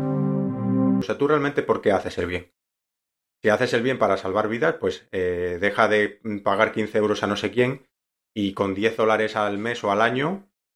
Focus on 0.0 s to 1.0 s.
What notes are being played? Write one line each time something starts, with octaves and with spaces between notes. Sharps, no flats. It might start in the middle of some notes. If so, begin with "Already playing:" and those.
Already playing: D3 G3 C4
A#2 G3 C4